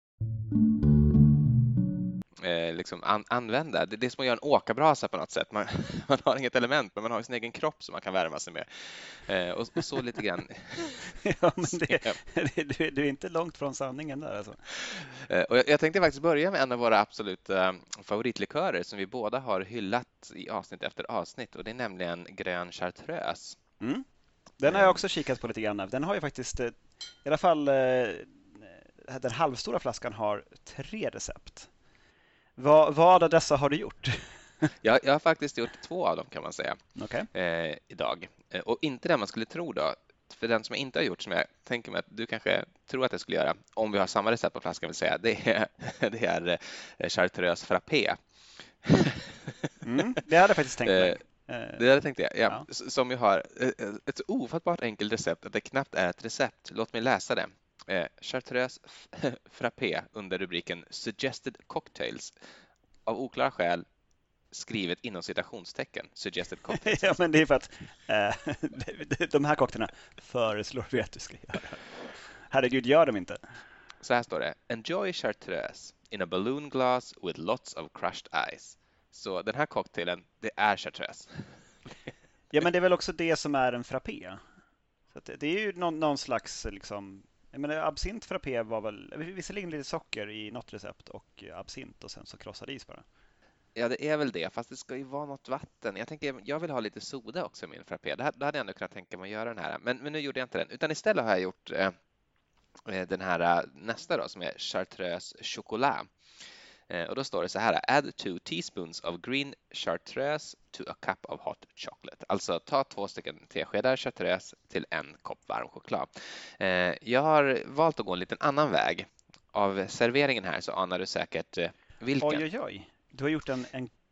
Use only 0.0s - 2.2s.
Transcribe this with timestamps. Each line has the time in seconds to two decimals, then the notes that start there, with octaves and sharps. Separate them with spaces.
0.21 A2
0.52 A3 D4
0.83 D2
1.14 D3 A3 D4
1.46 B2
1.77 F#3 D4